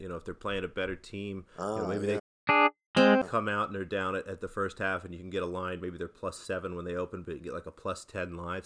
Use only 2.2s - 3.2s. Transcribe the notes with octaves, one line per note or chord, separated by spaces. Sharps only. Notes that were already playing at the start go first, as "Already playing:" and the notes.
D4 G#4
G#3 C4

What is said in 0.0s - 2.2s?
You know, if they're playing a better team, you know, Ah, maybe yeah.